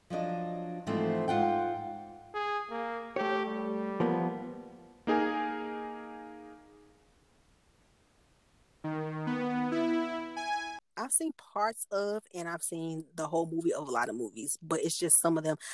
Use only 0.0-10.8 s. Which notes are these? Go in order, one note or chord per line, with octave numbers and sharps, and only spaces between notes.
F3 F#3 D4 D#5
G#2 E3 F3 A3 B3 C4
G#2 F4 F#5 G5
G#4
A#3
A3 G4 C#5
G3
F3 A#3 B3
A#3 D#4 G#4 A#4 G#5
D#3
B3
E4
G#5